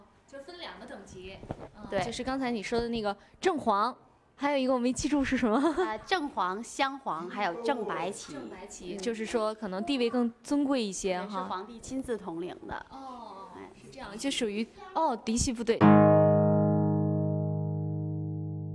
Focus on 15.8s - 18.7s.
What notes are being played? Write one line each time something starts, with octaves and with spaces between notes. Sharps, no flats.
G#2 D#3